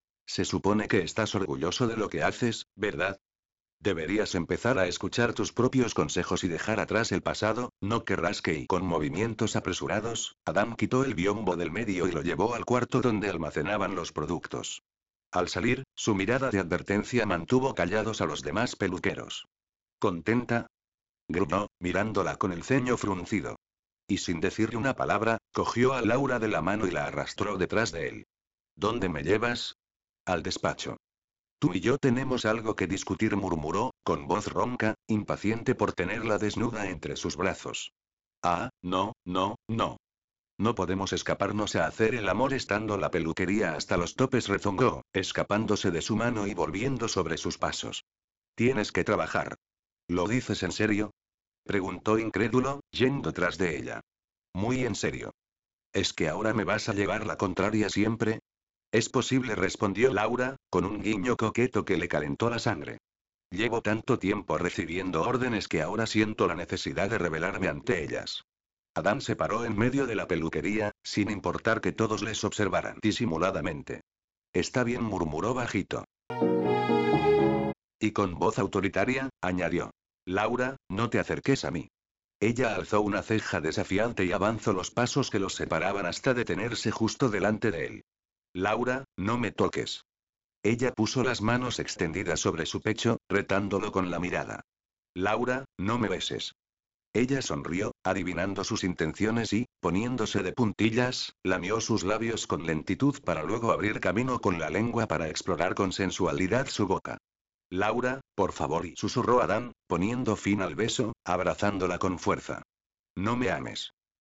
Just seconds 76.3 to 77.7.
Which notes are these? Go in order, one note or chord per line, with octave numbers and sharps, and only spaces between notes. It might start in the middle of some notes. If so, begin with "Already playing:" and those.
Already playing: B2 A#4
F#3 A#3 D#4
B2 G#4
A#3 D#4
D#2
C#3 G#3 C#4 E4